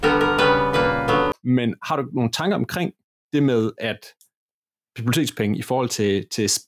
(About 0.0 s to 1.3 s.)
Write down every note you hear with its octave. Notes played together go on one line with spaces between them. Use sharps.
D3 G3 B3 A#4
A#4
C#3 G3 B3 B4
A#2 A#3 B4
D3 F#3 B3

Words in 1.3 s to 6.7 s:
Men har du nogle tanker omkring det med, at bibliotekspenge i forhold til, til,